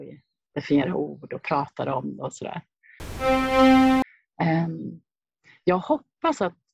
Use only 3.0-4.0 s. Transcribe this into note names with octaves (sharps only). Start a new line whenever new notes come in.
C4
C4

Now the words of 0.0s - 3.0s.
vi definierade ord och pratade om det och sådär.